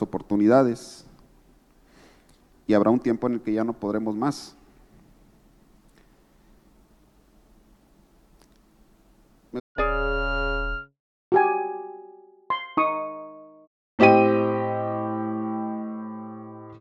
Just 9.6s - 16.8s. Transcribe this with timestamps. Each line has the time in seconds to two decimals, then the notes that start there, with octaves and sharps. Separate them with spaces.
9.78 D#1 C#3 G#4 D5 F6
11.32 F#4 G4 G#5
12.50 C6
12.77 D#4 C#6 D#6
13.99 A2 C4 G4 D#5 G5 D#7